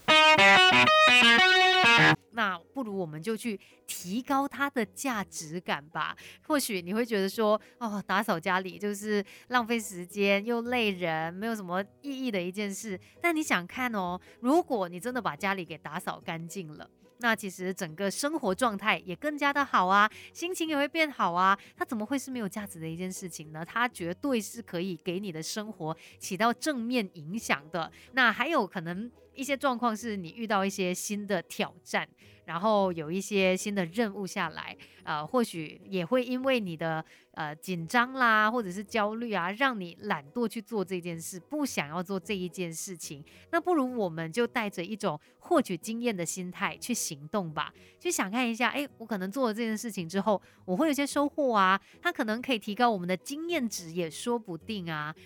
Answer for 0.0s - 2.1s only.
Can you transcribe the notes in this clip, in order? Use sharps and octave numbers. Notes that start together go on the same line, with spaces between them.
D#4
G3
F#4
B2
D#5
B3
A#3
F#4
A#3
D#2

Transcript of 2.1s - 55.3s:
那不如我们就去提高它的价值感吧。或许你会觉得说，哦，打扫家里就是浪费时间又累人，没有什么意义的一件事。但你想看哦，如果你真的把家里给打扫干净了。那其实整个生活状态也更加的好啊，心情也会变好啊。它怎么会是没有价值的一件事情呢？它绝对是可以给你的生活起到正面影响的。那还有可能一些状况是你遇到一些新的挑战。然后有一些新的任务下来，呃，或许也会因为你的呃紧张啦，或者是焦虑啊，让你懒惰去做这件事，不想要做这一件事情。那不如我们就带着一种获取经验的心态去行动吧，去想看一下，哎，我可能做了这件事情之后，我会有些收获啊，它可能可以提高我们的经验值，也说不定啊。